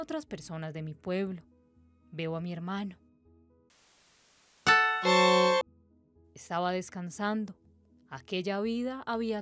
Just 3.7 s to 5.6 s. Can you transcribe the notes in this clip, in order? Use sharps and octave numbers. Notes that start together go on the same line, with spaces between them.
A4 F#5
F#3 C5 A5 C#6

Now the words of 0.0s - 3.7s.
otras personas de mi pueblo. Veo a mi hermano.